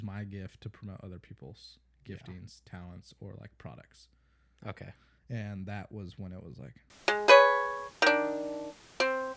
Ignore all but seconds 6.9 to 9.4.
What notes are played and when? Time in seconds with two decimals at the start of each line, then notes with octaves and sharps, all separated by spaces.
7.08 G#3
7.28 G#4 B4 C#5
8.02 D#3 D4
9.00 C4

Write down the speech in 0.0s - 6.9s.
my gift to promote other people's Yeah. giftings talents or like products Okay. and that was when it was like